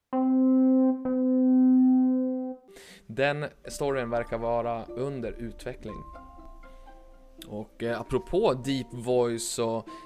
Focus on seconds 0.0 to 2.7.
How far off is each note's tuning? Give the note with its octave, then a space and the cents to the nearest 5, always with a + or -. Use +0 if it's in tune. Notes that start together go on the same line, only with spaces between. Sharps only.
C4 -10
C4 -35